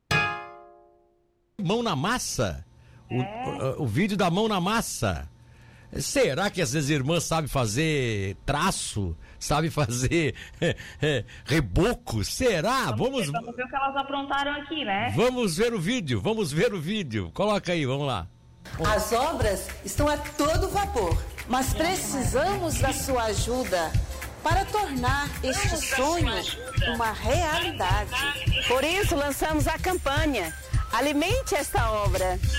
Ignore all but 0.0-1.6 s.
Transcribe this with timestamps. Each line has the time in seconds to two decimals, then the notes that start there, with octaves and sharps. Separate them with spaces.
0.11 F4 G#4 D5 F5 G#5